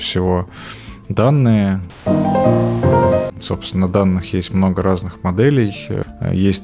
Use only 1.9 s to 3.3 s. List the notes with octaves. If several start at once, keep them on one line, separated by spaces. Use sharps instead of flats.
G1 G2 D#3 D#5
G5
C5
A#1 A#2 D#5
G1 F2 C3 C5
A#4
C5
D#5